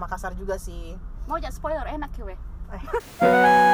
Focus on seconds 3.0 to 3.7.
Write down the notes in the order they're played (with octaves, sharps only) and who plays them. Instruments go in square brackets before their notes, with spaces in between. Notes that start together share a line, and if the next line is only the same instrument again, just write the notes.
[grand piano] F#3 B3 F#4 B4 [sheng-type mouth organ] F5
[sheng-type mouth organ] F#5
G#5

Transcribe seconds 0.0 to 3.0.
Makassar juga sih. mau jangan spoiler enak ya weh Eh,